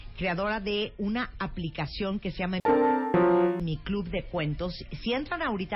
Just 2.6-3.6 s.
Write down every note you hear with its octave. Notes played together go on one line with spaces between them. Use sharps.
C4 D4 A4 A#4 A5
F3 F#3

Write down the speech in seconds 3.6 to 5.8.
Mi Club de Cuentos. Si entran ahorita